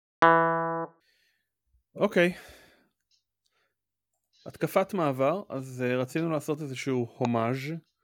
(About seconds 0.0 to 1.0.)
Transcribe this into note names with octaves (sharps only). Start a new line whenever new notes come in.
E3